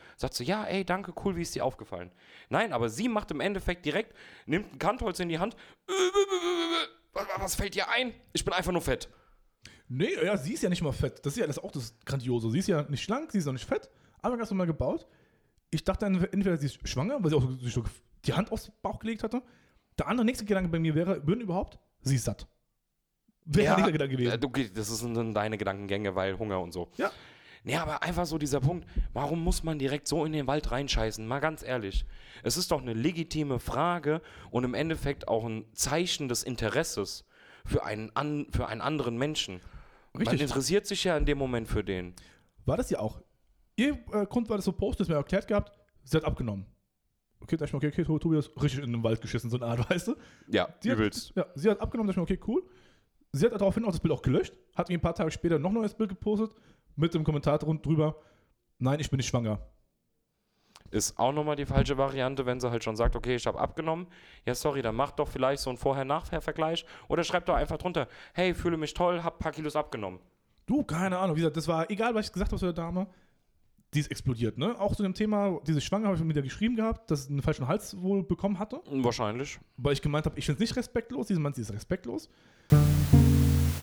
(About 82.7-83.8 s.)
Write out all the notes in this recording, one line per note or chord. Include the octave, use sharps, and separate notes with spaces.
F1 D3
E2 C#3 A#3 C#4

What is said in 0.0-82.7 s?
Sagt sie, ja, ey, danke, cool, wie ist dir aufgefallen? Nein, aber sie macht im Endeffekt direkt, nimmt ein Kantholz in die Hand. Was, fällt dir ein? Ich bin einfach nur fett. Nee, ja, sie ist ja nicht mal fett. Das ist ja das ist auch das Grandiose. Sie ist ja nicht schlank, sie ist auch nicht fett, aber ganz normal gebaut. Ich dachte dann, entweder sie ist schwanger, weil sie auch sich so die Hand aufs Bauch gelegt hatte. Der andere nächste Gedanke bei mir wäre, würden überhaupt, sie ist satt. Wäre der nächste Gedanke äh, gewesen. du, das sind deine Gedankengänge, weil Hunger und so. Ja. Nee, aber einfach so dieser Punkt, warum muss man direkt so in den Wald reinscheißen? Mal ganz ehrlich. Es ist doch eine legitime Frage und im Endeffekt auch ein Zeichen des Interesses für einen, an, für einen anderen Menschen. Man Richtig. interessiert sich ja in dem Moment für den. War das ja auch. Ihr äh, Grund war das so Post, das mir erklärt gehabt, sie hat abgenommen. Okay, da dachte ich mir, okay, okay, Tobi richtig in den Wald geschissen, so eine Art, weißt du? Ja, Sie übelst. Hat, ja, sie hat abgenommen, dachte ich mir, okay, cool. Sie hat daraufhin auch das Bild auch gelöscht, hat mir ein paar Tage später noch ein neues Bild gepostet, mit dem Kommentar drüber, nein, ich bin nicht schwanger. Ist auch nochmal die falsche Variante, wenn sie halt schon sagt, okay, ich habe abgenommen. Ja, sorry, dann mach doch vielleicht so einen Vorher-Nachher-Vergleich. Oder schreib doch einfach drunter, hey, fühle mich toll, hab ein paar Kilos abgenommen. Du, keine Ahnung, wie gesagt, das war, egal was ich gesagt habe zu der Dame, die ist explodiert, ne? Auch zu dem Thema, diese Schwanger habe ich mit ihr geschrieben gehabt, dass sie einen falschen Hals wohl bekommen hatte. Wahrscheinlich. weil ich gemeint habe, ich finde es nicht respektlos, diese Mann, sie ist respektlos.